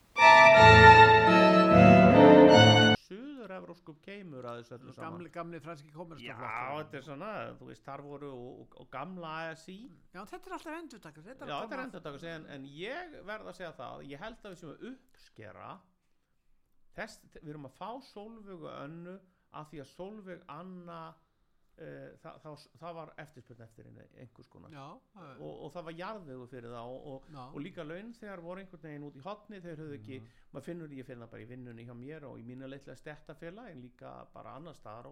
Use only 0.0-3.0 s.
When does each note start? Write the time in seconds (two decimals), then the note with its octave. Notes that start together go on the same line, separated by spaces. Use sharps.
0.17 E5 A5 A#5 D6
0.55 E2 A2 A4 A5 F6 A#6
1.24 F#3 E4 D#5 E6
1.69 D#2 A2 F#3 B3 E5 F5
2.11 C4 D4 D#4 A4
2.50 A2 F#5 F#6